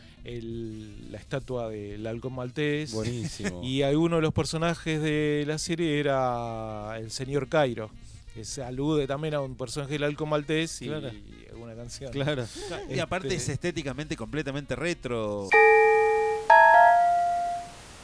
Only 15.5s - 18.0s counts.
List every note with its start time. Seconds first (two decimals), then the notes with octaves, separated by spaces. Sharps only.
15.52 A4 G#5 A#6 D7
16.50 E5 A5 A#5 G#6
16.74 F5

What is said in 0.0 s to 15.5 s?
el- la estatua del halcón maltés. Buenísimo. Y alguno de los personajes de la serie era el señor Cairo, que se alude también a un personaje del halcón maltés y, Claro. y alguna canción. Claro. Y aparte Este, es estéticamente completamente retro.